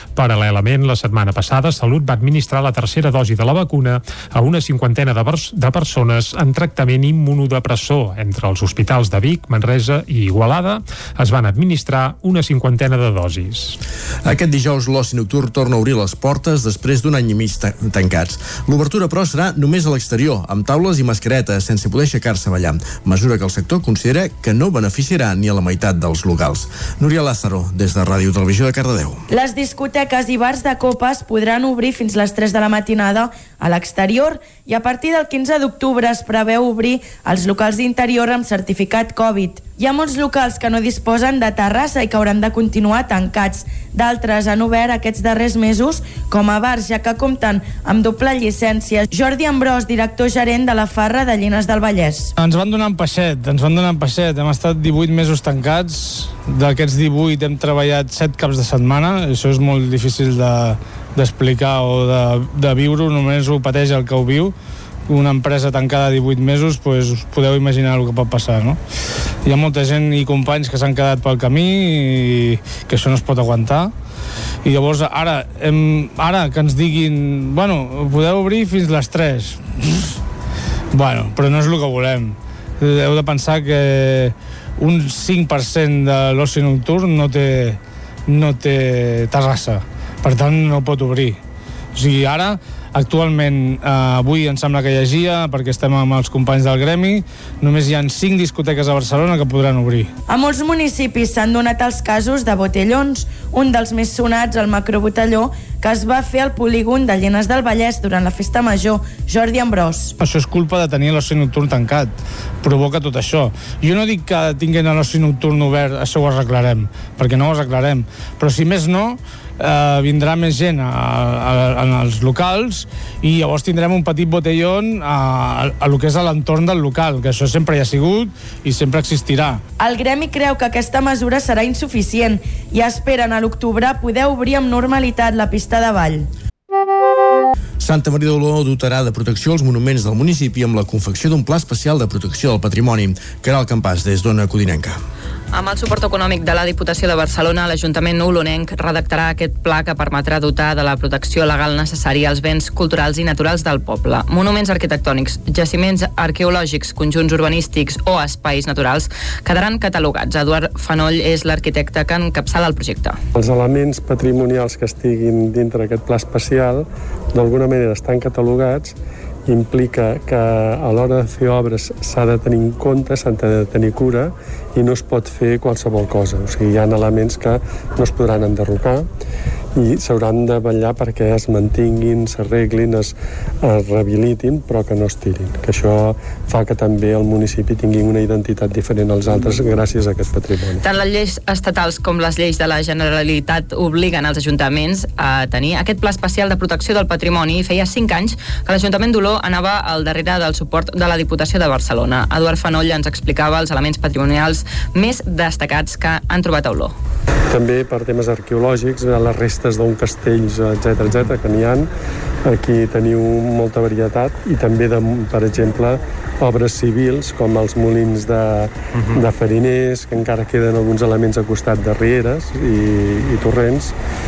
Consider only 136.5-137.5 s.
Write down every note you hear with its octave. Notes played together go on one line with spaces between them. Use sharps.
G4
G4
C5
G4
C4